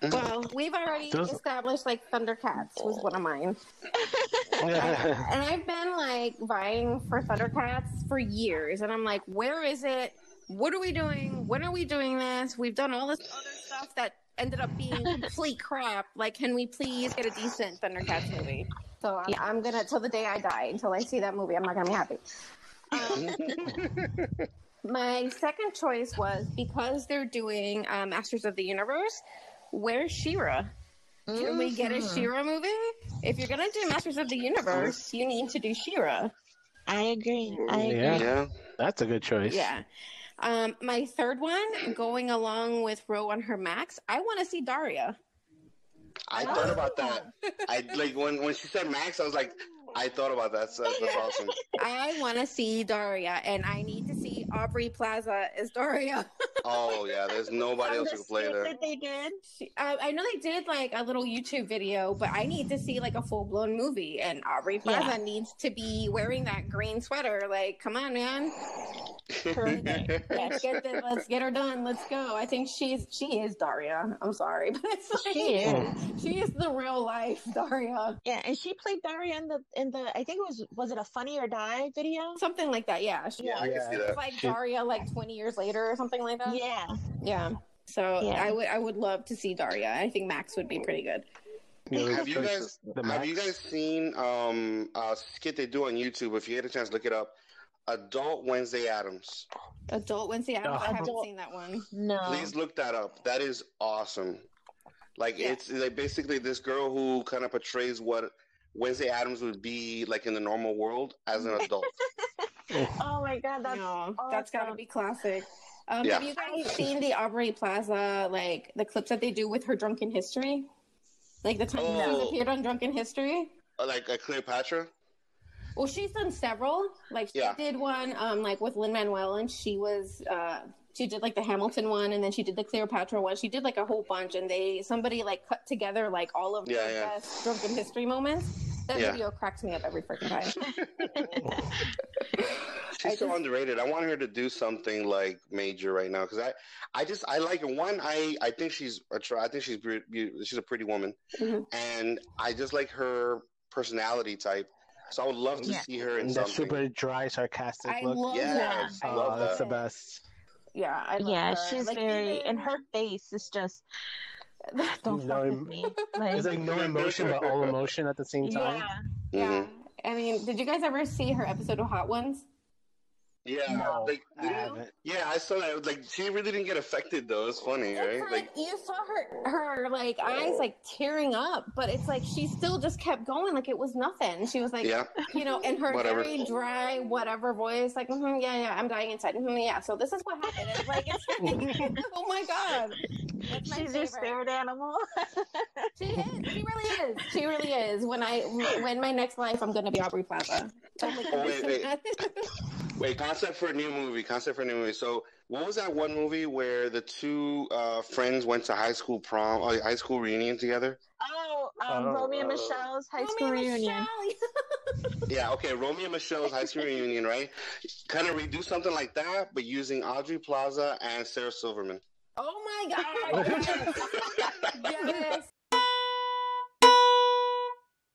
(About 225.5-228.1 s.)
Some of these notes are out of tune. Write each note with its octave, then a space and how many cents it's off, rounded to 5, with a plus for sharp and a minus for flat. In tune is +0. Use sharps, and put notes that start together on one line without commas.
B4 +5
B4 -10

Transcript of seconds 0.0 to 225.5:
Mhm. Well, we've already established like Thundercats was one of mine. And I've been like vying for Thundercats for years. And I'm like, where is it? What are we doing? When are we doing this? We've done all this other stuff that ended up being complete crap. Like, can we please get a decent Thundercats movie? So I'm, Yeah. I'm gonna till the day I die until I see that movie. I'm not gonna be happy. Um, my second choice was because they're doing uh, Masters of the Universe. Where's She-Ra? Can we get a Mhm. She-Ra movie? If you're gonna do Masters of the Universe, you need to do She-Ra. I agree. I agree. Yeah. Yeah. That's a good choice. Yeah. Um, my third one, going along with Ro on her Maxx, I want to see Daria. I thought about that. I like when when she said Maxx, I was like, I thought about that. So that's awesome. I want to see Daria, and I need to see Aubrey Plaza as Daria. Oh yeah, there's nobody else who can play there. that they did. She, I, I know they did like a little YouTube video, but I need to see like a full blown movie, and Aubrey Plaza Yeah. needs to be wearing that green sweater. Like, come on, man. Let's get this, let's get her done. Let's go. I think she's she is Daria. I'm sorry, but it's like, She is. Oh. she is the real life Daria. Yeah, and she played Daria in the in the I think it was was it a Funny or Die video? Something like that. Yeah. She, yeah, I can Yeah. see It's that. like Daria like 20 years later or something like that. Yeah. Yeah. So Yeah. I would I would love to see Daria. I think Maxx would be pretty good. Yeah, Have you guys the have you guys seen um a skit they do on YouTube? If you get a chance, look it up. Adult Wednesday Addams. Adult Wednesday Addams. I haven't Adult- seen that one. No. Please look that up. That is awesome. Like Yeah. it's like basically this girl who kind of portrays what Wednesday Addams would be like in the normal world as an adult. Oh my god, that's no, that's got to be classic. Um, Yeah. Have you guys seen the Aubrey Plaza like the clips that they do with her drunken history? Like the time Oh. she's appeared on Drunken History. like a Cleopatra. Well, she's done several. Like she Yeah. did one, um, like with Lin Manuel, and she was, uh, she did like the Hamilton one, and then she did the Cleopatra one. She did like a whole bunch, and they somebody like cut together like all of Yeah, the yeah. best drunken history moments. That Yeah. video cracks me up every freaking time. She's I so just- underrated. I want her to do something like major right now because I, I just I like her. One, I I think she's attra- I think she's be- be- she's a pretty woman, Mhm. and I just like her personality type. So I would love to Yeah. see her in And that something. super dry, sarcastic I look. love Yeah, that. I I oh, love that's the best. Yeah, I love yeah, her. she's Like, very even- and her face is just don't No fuck with me. Like, It's like no emotion, but all emotion at the same time. yeah. Yeah. Mhm. I mean, did you guys ever see her episode of Hot Ones? Yeah, No, like, I yeah, I saw that. Like she really didn't get affected though. It's funny, It's right? like, Like you saw her her like eyes like tearing up, but it's like she still just kept going like it was nothing. She was like, yeah, you know, in her Whatever. very dry whatever voice, like, mm yeah, yeah, I'm dying inside. hmm yeah, so this is what happened. It's like, it's like, oh my god, That's my She's your favorite. spirit animal. She is. She really is. She really is. When I when my next life, I'm gonna be Aubrey Plaza. Totally Oh, wait, wait. wait. Concept for a new movie. Concept for a new movie. So what was that one movie where the two uh, friends went to high school prom, uh, high school reunion together? oh, um, Oh, Romeo and uh, Michele's high Romeo school and reunion. Michele. Yeah, okay, Romeo and Michele's high school reunion, right? Kind of redo something like that, but using Aubrey Plaza and Sarah Silverman. Oh my god! Yes, yes.